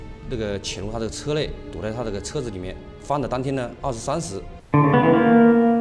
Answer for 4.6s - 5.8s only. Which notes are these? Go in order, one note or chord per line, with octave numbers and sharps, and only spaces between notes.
D3
C#3
B3
E3
A#3